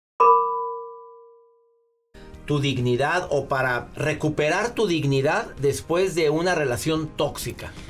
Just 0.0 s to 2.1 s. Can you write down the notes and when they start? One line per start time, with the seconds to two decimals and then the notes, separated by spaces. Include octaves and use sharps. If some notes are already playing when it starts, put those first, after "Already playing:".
0.20 A#4 B5 D6